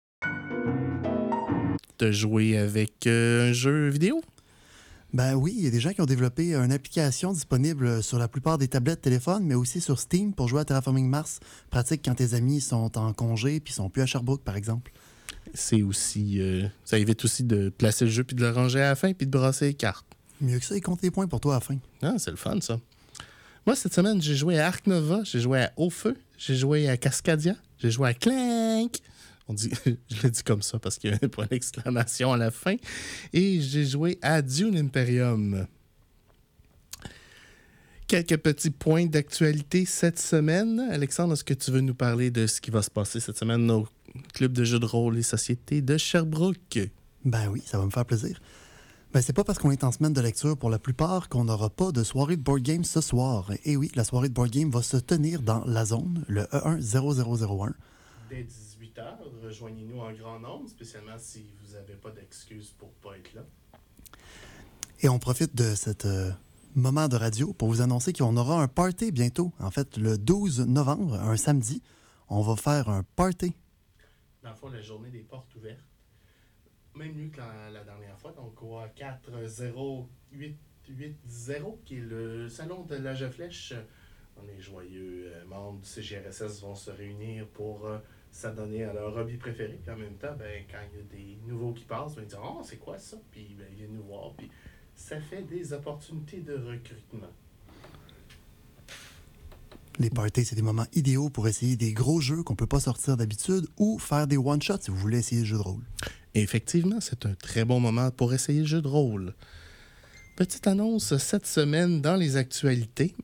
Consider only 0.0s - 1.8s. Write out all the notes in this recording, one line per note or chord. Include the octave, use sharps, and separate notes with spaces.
G1 F#6 C#7
A#3 B3 F4
C2 F#2
A3 B3 E4 G4 D#5 E5
A#5
A#1 F#2 A#2 D3 E3